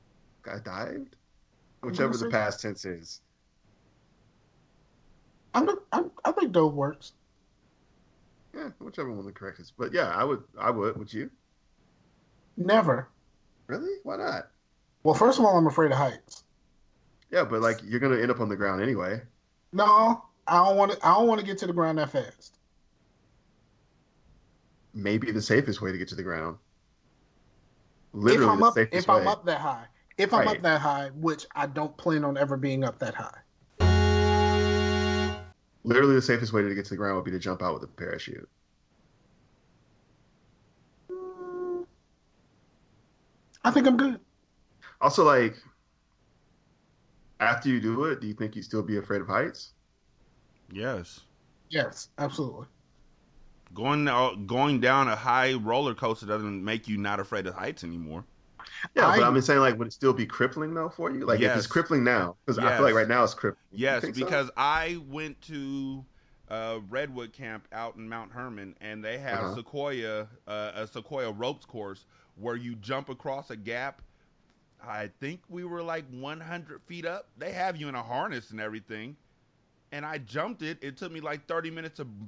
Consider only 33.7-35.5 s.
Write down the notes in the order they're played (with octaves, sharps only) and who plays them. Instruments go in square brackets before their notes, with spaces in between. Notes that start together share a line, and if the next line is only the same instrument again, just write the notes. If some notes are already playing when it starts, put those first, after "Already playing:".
[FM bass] F2 [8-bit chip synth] G#3 F#4 F6 [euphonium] G#4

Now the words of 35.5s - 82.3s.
Literally the safest way to get to the ground would be to jump out with a parachute. I think I'm good. Also, like after you do it, do you think you'd still be afraid of heights? Yes. Yes, absolutely. Going out, going down a high roller coaster doesn't make you not afraid of heights anymore. Yeah, I- but I'm saying like, would it still be crippling though for you? Like if it's crippling now, because I feel like right now it's crippling. Yes, think so? because I went to uh, Redwood Camp out in Mount Hermon, and they have Uh-huh. Sequoia, uh, a Sequoia ropes course where you jump across a gap. I think we were like 100 feet up. They have you in a harness and everything. And I jumped it. It took me like 30 minutes to